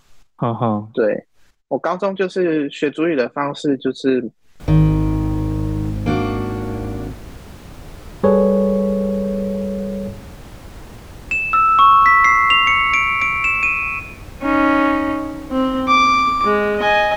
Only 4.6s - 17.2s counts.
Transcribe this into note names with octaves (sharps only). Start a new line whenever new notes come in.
G#1 D#3
A#3 D4 F#4
G3 G#4 A4 B4 C#5
E7
E6
C#6
B6
C7
F7
C#7
D7
D7
E7
D#7
C#4 D#4
C4
D6
G#3
D#5 G#5